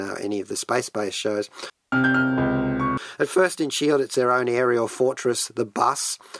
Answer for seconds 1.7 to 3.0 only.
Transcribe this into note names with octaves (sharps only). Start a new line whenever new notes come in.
C3 F6
G6
F6
C#2
C#6